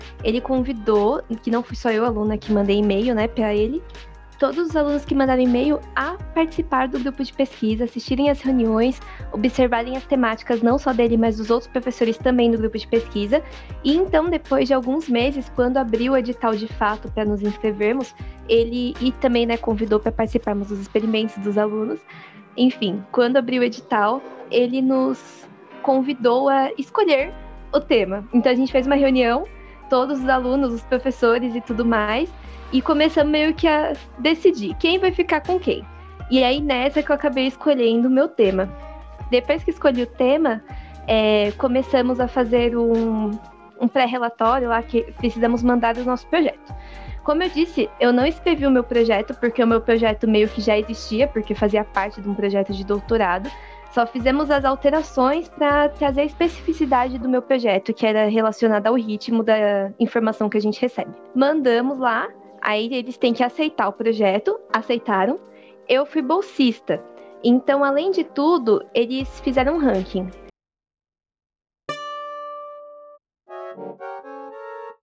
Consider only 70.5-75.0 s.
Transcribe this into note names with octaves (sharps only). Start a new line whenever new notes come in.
D5
F#4 C#5 D#5 E5 G#5
D3 F#3 G3 A#3
G4 A#4 C#5 F#5 G5
C#4 A4 C5 C#5 G#5
A4 A#4 C#5 A5 A#5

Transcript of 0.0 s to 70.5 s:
Ele convidou, que não fui só eu, aluna, que mandei e-mail, né, para ele, todos os alunos que mandaram e-mail a participar do grupo de pesquisa, assistirem às reuniões, observarem as temáticas não só dele, mas dos outros professores também do grupo de pesquisa. E então, depois de alguns meses, quando abriu o edital de fato para nos inscrevermos, ele e também né, convidou para participarmos dos experimentos dos alunos. Enfim, quando abriu o edital, ele nos convidou a escolher o tema. Então a gente fez uma reunião, todos os alunos, os professores e tudo mais, e começamos meio que a decidir quem vai ficar com quem. E aí nessa que eu acabei escolhendo o meu tema. Depois que escolhi o tema, é, começamos a fazer um, um pré-relatório lá que precisamos mandar o nosso projeto. Como eu disse, eu não escrevi o meu projeto porque o meu projeto meio que já existia, porque fazia parte de um projeto de doutorado. Só fizemos as alterações para trazer a especificidade do meu projeto, que era relacionada ao ritmo da informação que a gente recebe. Mandamos lá, aí eles têm que aceitar o projeto, aceitaram. Eu fui bolsista, então, além de tudo, eles fizeram um ranking.